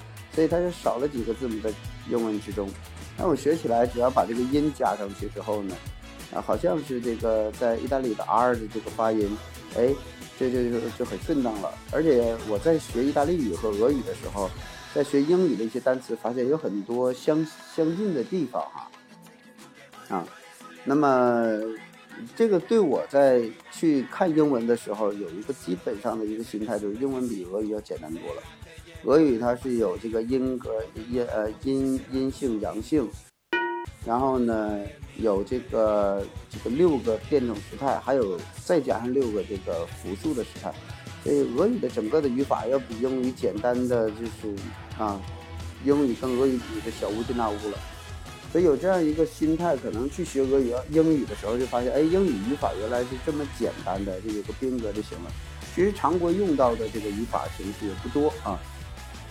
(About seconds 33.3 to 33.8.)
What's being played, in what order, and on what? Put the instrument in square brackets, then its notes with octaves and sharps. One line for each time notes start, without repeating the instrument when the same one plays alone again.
[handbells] F4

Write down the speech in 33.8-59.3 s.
然后呢有这个这个六个变种时态，还有再加上六个这个复数的时态，所以俄语的整个的语法要比英语简单的就是啊，英语跟俄语比是小巫见大巫了。所以有这样一个心态，可能去学俄语、英语的时候，就发现，哎，英语语法原来是这么简单的，就有个宾格就行了。其实常规用到的这个语法形式也不多啊。